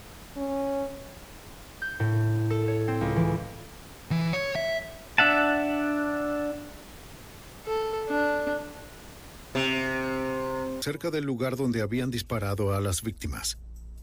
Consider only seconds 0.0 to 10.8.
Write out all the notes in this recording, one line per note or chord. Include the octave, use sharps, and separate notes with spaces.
C#4
G6
A2
A4
C#5
C4
C#2
E3
E3
C#5
E5
D4 E5 F#5 A5
A4
D4
C3